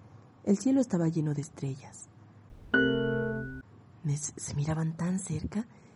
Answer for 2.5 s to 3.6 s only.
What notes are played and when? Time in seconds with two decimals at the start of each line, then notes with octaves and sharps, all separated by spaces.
2.74 C3 A3 A#4 F#6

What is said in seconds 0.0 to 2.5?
El cielo estaba lleno de estrellas.